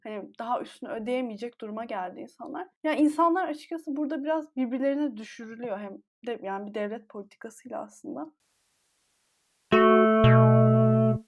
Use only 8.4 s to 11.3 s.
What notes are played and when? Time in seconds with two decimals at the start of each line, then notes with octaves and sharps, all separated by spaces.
9.72 A3 F#4
10.24 B2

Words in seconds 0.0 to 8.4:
Hani daha üstünü ödeyemeyecek duruma geldi insanlar. Ya insanlar açıkçası burada biraz birbirlerine düşürülüyor hem de yani bir devlet politikasıyla aslında.